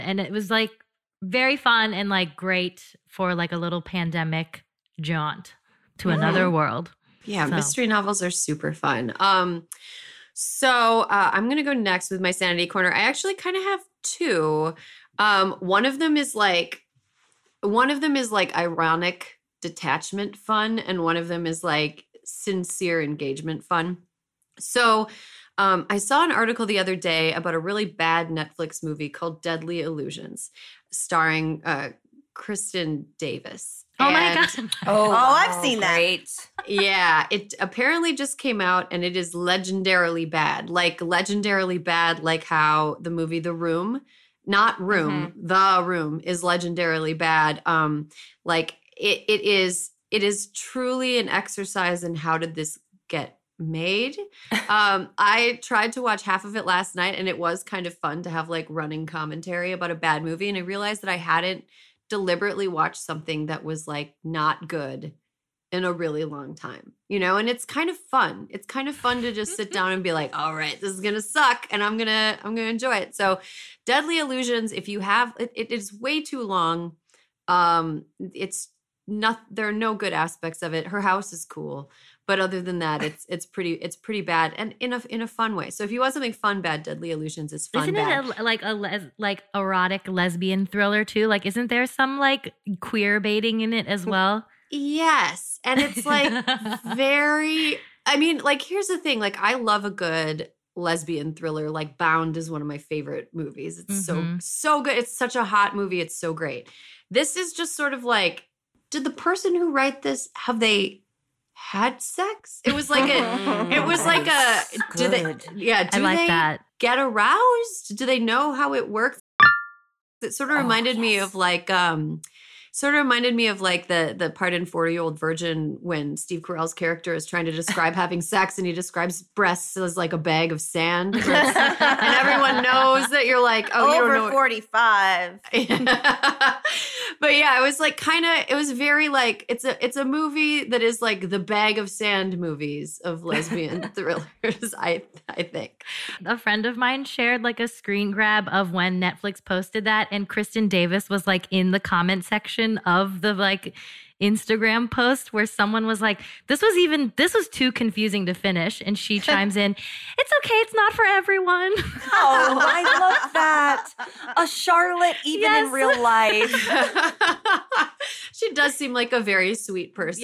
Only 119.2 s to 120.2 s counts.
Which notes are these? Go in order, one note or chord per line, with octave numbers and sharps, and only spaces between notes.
D6 F6 A6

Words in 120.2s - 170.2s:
It sort of Oh, reminded me of like um sort of reminded me of like the the part in 40 year old virgin when steve carell's character is trying to describe having sex and he describes breasts as like a bag of sand and everyone knows that you're like oh you Over don't know 45. but yeah, it was like kind of it was very like it's a it's a movie that is like the bag of sand movies of lesbian thrillers, I I think. A friend of mine shared like a screen grab of when Netflix posted that, and Kristin Davis was like in the comment section of the like Instagram post where someone was like, This was even, this was too confusing to finish. And she chimes in, It's okay, it's not for everyone. Oh, I love that. A Charlotte, even in real life. she does seem like a very sweet person.